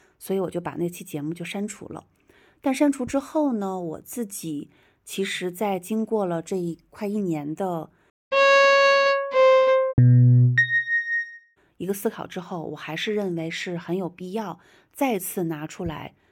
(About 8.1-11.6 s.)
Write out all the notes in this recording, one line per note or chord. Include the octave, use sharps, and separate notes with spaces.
C#5
C5
B2
A#6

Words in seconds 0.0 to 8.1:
所以我就把那期节目就删除了。但删除之后呢，我自己其实，在经过了这一快一年的